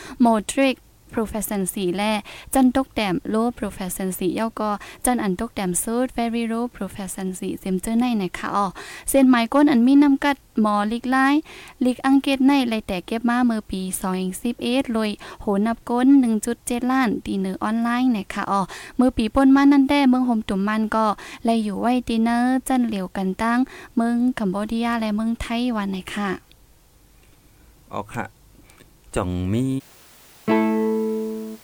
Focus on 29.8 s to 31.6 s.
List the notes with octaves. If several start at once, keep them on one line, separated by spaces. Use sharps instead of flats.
A3 E4 A4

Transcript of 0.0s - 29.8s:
moderate proficiency และ จันตกแต้ม low proficiency ย่อก็ จันอันตกแต้ม suit very low proficiency เซมเจอร์ในนะคะอ๋อ เส้นไม้ก้นอันมีน้ำกัดหมอลิกไลลิกอังเกตในไลแต่เก็บมาเมื่อปี 2011โดย โหนับก้น 1.7 ล้านตีเนอร์ออนไลน์นะคะอ๋อ เมื่อปีป่นมานั่นแด้เมืองโฮมตุ่มมันก็ไลอยู่ไว้ตีเนอร์จันเหลียวกันตั้งเมืองกัมพูเดียและเมืองไต้หวันนะคะอ๋อค่ะจ่องมี